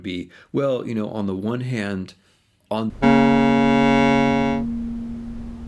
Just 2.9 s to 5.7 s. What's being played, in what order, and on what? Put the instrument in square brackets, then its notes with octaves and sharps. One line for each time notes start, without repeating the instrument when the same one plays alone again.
[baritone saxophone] C#3 [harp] A#3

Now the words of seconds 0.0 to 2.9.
be, well, you know, on the one hand, on